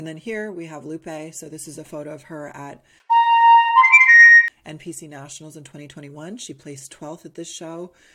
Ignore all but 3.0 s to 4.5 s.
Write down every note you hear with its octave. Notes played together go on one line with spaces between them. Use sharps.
A#5
C6
C7
D7
C7
A#6